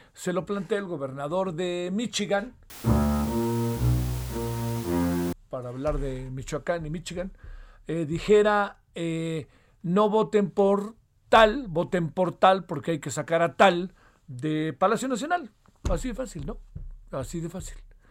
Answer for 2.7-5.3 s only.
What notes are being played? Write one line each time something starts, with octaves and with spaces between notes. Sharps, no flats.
D2
A#2
B1
A#2
F2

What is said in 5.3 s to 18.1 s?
para hablar de Michoacán y Michigan, dijera, no voten por tal, voten por tal, porque hay que sacar a tal de Palacio Nacional. Así de fácil, ¿no? Así de fácil.